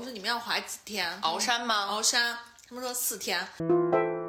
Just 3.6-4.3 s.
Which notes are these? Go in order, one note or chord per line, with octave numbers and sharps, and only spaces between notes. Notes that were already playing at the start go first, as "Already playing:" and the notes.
Already playing: E3
F4
A4 C5 E5 G5